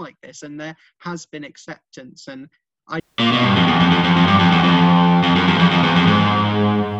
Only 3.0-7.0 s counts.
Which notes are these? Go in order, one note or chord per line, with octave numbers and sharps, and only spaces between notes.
A#2
B2
G2
F2
E2
F2
F2
F2
F2
G2
F2
E2
F2
F2
F#2
E2
F2
F2
E2
F2
G#2